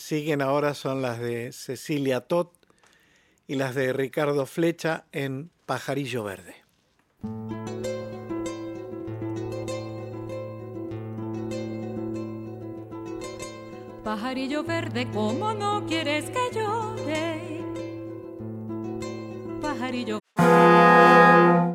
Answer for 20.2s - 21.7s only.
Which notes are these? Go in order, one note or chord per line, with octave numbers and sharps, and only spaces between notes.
F3 G#3 B3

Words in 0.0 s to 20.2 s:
siguen ahora son las de Cecilia Tot y las de Ricardo Flecha en Pajarillo Verde. Pajarillo verde, ¿cómo no quieres que llore? Pajarillo